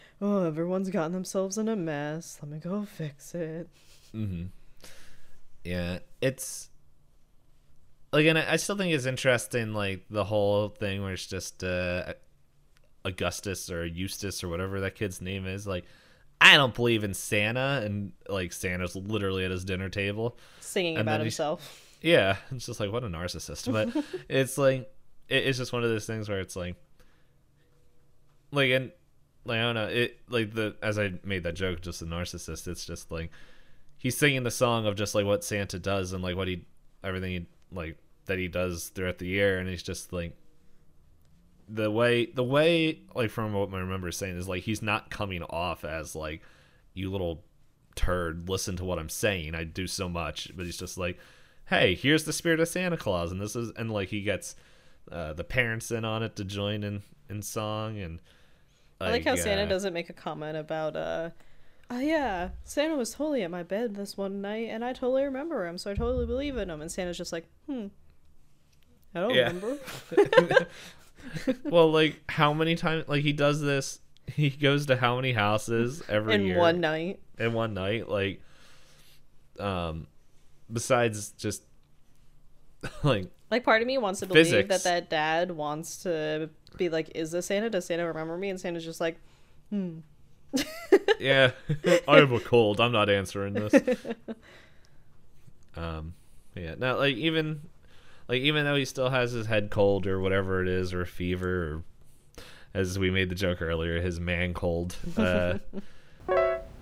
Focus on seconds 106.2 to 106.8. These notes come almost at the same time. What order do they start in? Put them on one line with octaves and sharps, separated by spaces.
F#4 C#5 C5 E5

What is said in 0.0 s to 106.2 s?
oh, everyone's gotten themselves in a mess. Let me go fix it. Mm-hmm. Yeah, it's like, and I still think it's interesting, like the whole thing where it's just uh, Augustus or Eustace or whatever that kid's name is. Like, I don't believe in Santa, and like Santa's literally at his dinner table. Singing And about himself. Yeah, it's just like what a narcissist. But it's like it, it's just one of those things where it's like, like and like I don't know it like the as I made that joke, just a narcissist. It's just like he's singing the song of just like what Santa does and like what he everything he, like that he does throughout the year, and he's just like the way the way like from what I remember saying is like he's not coming off as like you little turd listen to what i'm saying i do so much but he's just like hey here's the spirit of santa claus and this is and like he gets uh, the parents in on it to join in in song and I like how Santa uh, doesn't make a comment about uh Oh yeah, Santa was totally at my bed this one night, and I totally remember him, so I totally believe in him. And Santa's just like, hmm, I don't Yeah. remember. well like how many times like he does this he goes to how many houses every in year one night. in one night like um besides just like Like part of me wants to believe Physics. that that dad wants to be like, "Is this Santa? Does Santa remember me?" And Santa's just like, "Hmm." Yeah. I have a cold i'm not answering this. Um yeah. Now like even like even though he still has his head cold or whatever it is or fever or as we made the joke earlier his man cold uh